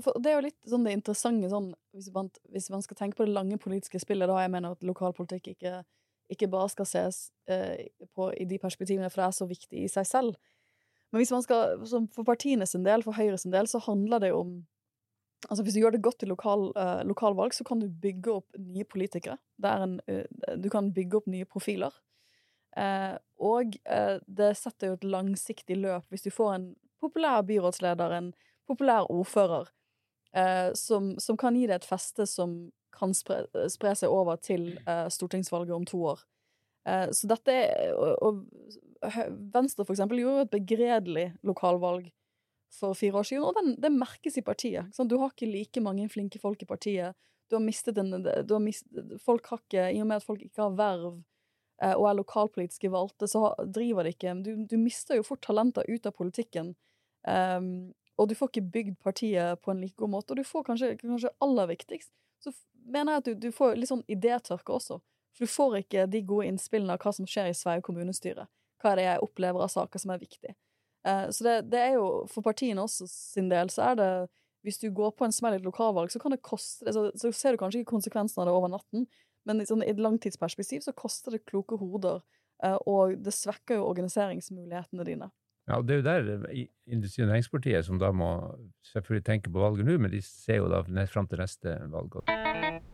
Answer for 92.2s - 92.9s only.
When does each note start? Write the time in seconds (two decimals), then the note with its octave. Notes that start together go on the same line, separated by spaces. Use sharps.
92.28 A3 E4
92.45 D#4
92.54 E3
92.63 D#4